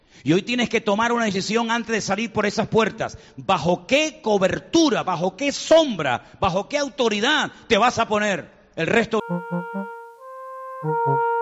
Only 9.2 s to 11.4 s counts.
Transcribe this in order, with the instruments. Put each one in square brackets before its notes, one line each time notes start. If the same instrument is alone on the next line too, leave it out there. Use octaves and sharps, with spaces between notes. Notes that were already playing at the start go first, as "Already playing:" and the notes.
Already playing: [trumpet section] A#4
[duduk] F3
F3
G3
[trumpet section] C5
[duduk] D#3 [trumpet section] A#4
[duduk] C#3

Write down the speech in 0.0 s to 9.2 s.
Y hoy tienes que tomar una decisión antes de salir por esas puertas. ¿Bajo qué cobertura, bajo qué sombra, bajo qué autoridad te vas a poner el resto